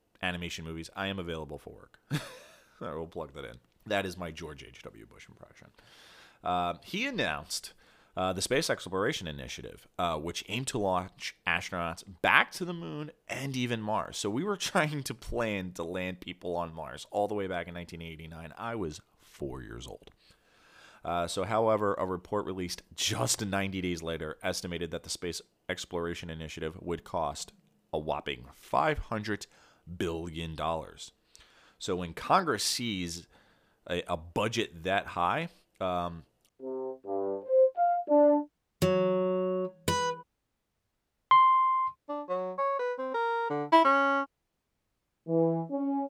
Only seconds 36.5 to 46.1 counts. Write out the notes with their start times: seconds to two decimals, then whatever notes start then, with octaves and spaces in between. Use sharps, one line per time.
36.62 C3
37.06 G2
37.44 C5
37.76 F5
38.09 D4
38.82 F#3
39.88 B4
41.31 C6
42.09 D4
42.29 F#3
42.58 C#5
42.79 B4
42.98 C4
43.14 A#4
43.50 D3
43.72 E4
43.85 C#4
45.28 E3
45.70 C#4